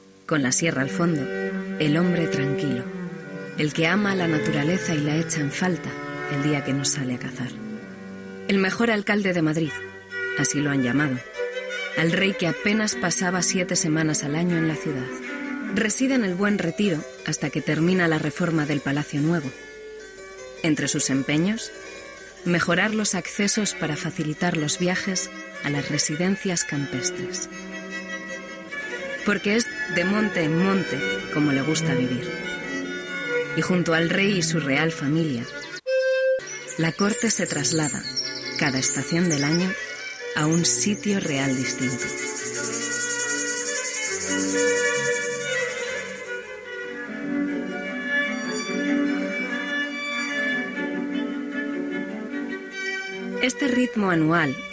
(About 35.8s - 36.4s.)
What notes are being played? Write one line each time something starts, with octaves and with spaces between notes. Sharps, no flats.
C5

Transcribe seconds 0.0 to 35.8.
con la sierra al fondo, el hombre tranquilo, el que ama la naturaleza y la echa en falta el día que nos sale a cazar. El mejor alcalde de Madrid, así lo han llamado, al rey que apenas pasaba siete semanas al año en la ciudad. Reside en el Buen Retiro hasta que termina la reforma del Palacio Nuevo. Entre sus empeños, mejorar los accesos para facilitar los viajes a las residencias campestres. Porque es de monte en monte como le gusta vivir. Y junto al rey y su real familia,